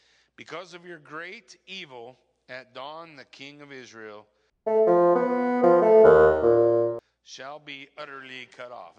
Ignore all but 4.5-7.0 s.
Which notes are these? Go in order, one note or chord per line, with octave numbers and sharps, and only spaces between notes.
A3
F3
B3
F3
A3
D#2
A#2